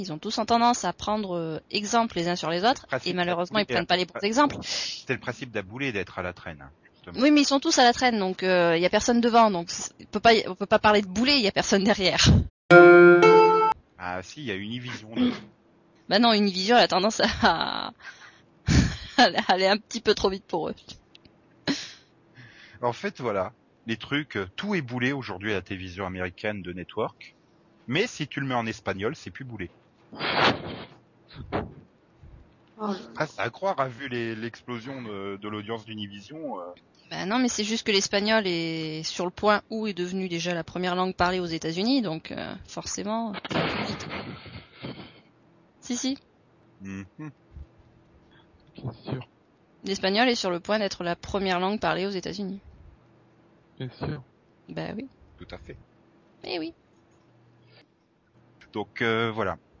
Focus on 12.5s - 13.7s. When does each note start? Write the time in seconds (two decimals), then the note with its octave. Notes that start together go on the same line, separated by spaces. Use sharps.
12.71 F3
13.22 A4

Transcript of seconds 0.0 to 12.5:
Ils ont tous en tendance à prendre euh, exemple les uns sur les autres, et malheureusement, ils prennent pas les bons exemples. C'était le principe d'abouler d'être à la traîne, hein. Oui, mais ils sont tous à la traîne, donc il y a personne devant, donc on peut pas, on peut pas parler de boulet, il y a personne derrière.